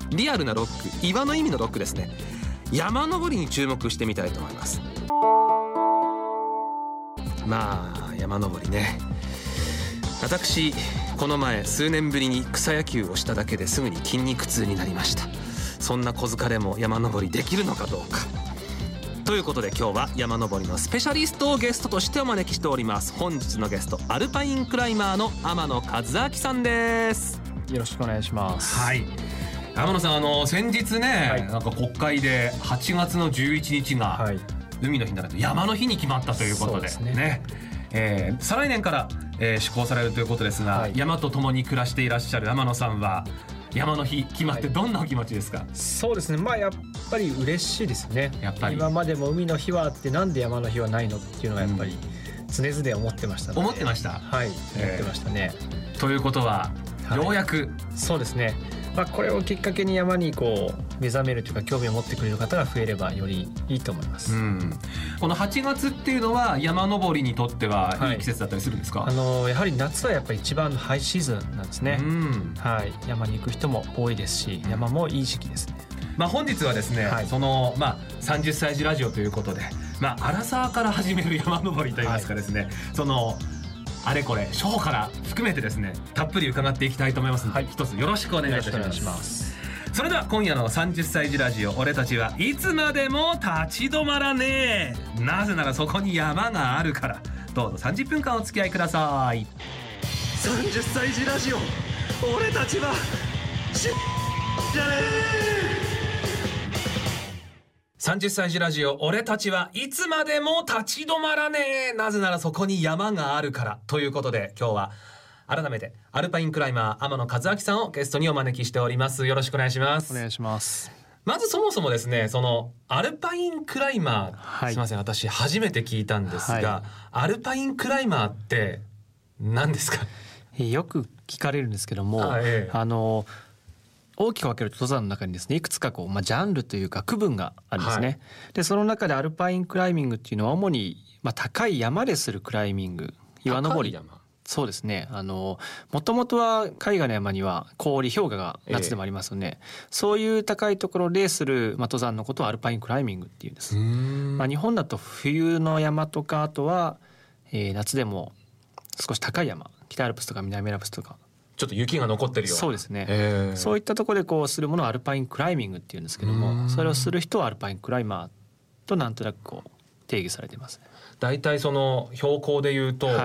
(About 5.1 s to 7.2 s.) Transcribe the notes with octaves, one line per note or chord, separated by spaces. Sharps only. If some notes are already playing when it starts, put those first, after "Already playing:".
Already playing: D4
A3
A3
E4
E4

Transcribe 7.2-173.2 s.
まあ山登りね。私この前数年ぶりに草野球をしただけですぐに筋肉痛になりました。そんな小塚でも山登りできるのかどうか。ということで今日は山登りのスペシャリストをゲストとしてお招きしております本日のゲストアルパインクライマーの天野和明さんです。よろしくお願いします。はい。天野さんあの先日ね、はい、なんか国会で8月の11日が、はい、海の日になると山の日に決まったということでね。ね、えー、再来年から、えー、施行されるということですが、はい、山と共に暮らしていらっしゃる天野さんは山の日決まってどんなお気持ちですか、はい、そうですね。まあやっぱり嬉しいですね。やっぱり。今までも海の日はあってなんで山の日はないのっていうのはやっぱり常々思ってました思ってました？はい思ってましたね、ということは、はい、ようやく。そうですねまあ、これをきっかけに山にこう目覚めるというか興味を持ってくれる方が増えればよりいいと思います、うん、この8月っていうのは山登りにとってはい。い季節だったりするんですか、はい、あのやはり夏はやっぱり一番のハイシーズンなんですね、うん、はい、山に行く人も多いですし山もいい時期ですね。まあ、本日はですね、はい、その、まあ、30歳児ラジオということで、まあ、アラサーから始める山登りといいますかですね、はい、そのあれこれ初歩から含めてですねたっぷり伺っていきたいと思いますので、はい、一つよろしくお願いいたします。それでは今夜の30歳児ラジオ俺たちはいつまでも立ち止まらねえ。なぜならそこに山があるから。どうぞ30分間お付き合いください。30歳児ラジオ 俺たちはしじゃねえ 30歳児ラジオ、俺たちはいつまでも立ち止まらねえ。なぜならそこに山があるから。ということで、今日は、改めて、アルパインクライマー、天野和明さんをゲストにお招きしております。よろしくお願いします。お願いします。まずそもそもですね、その、アルパインクライマー、はい、すいません、私初めて聞いたんですが、はい、アルパインクライマーって何ですか？よく聞かれるんですけども、あええ、あの、大きく分けると登山の中にですねいくつかこう、まあ、ジャンルというか区分があるんですね。はい、でその中でアルパインクライミングっていうのは主に、まあ、高い山でするクライミング。岩登り。そうですね。あの、もともとは海外の山には氷、氷河が夏でもありますので、ええ、そういう高いところでする、まあ、登山のことをアルパインクライミングっていうんです。まあ、日本だと冬の山とか、あとは、えー、夏でも少し高い山、北アルプスとか南アルプスとか、ちょっと雪が残ってるようそうですね。そういったところでこうするものをアルパインクライミングっていうんですけどもそれをする人はアルパインクライマーとなんとなくこう定義されてますね。大体その標高でいうと、